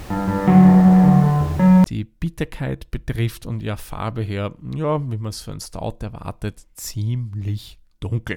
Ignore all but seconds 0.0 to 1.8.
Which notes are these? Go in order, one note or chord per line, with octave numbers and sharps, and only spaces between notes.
G2
G2
D3 F#3
G2
G2
D3
D3
E2
F#3